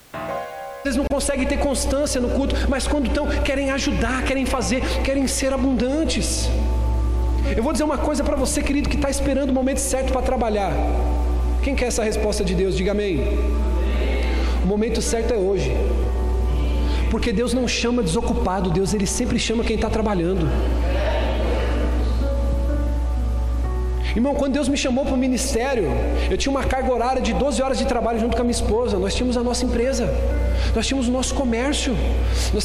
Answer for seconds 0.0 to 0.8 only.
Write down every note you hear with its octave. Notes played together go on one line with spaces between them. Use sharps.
A#1 D#2 E5 C6
B4 C#5 D#5 F5 G5 C6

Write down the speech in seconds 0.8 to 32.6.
vezes não conseguem ter constância no culto, mas quando estão, querem ajudar, querem fazer, querem ser abundantes. Eu vou dizer uma coisa para você, querido, que está esperando o momento certo para trabalhar. Quem quer essa resposta de Deus? Diga amém. O momento certo é hoje. Porque Deus não chama desocupado, Deus ele sempre chama quem está trabalhando. Irmão, quando Deus me chamou para o ministério, eu tinha uma carga horária de 12 horas de trabalho junto com a minha esposa. Nós tínhamos a nossa empresa, nós tínhamos o nosso comércio, nós